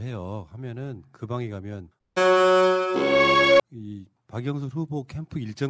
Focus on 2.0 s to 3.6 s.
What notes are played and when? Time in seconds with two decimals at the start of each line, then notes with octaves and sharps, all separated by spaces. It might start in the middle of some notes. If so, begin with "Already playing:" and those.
2.17 F#3
2.95 C#2 C#5 C#6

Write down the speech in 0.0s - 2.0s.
해요. 하면은 그 방에 가면